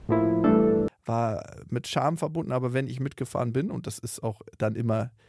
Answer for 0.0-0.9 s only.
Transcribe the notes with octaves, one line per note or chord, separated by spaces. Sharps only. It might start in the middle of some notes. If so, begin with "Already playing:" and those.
A2 F3 A#3 E4
G2 E3 A3 D4 A4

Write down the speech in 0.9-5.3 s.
war mit Scham verbunden, aber wenn ich mitgefahren bin, und das ist auch dann immer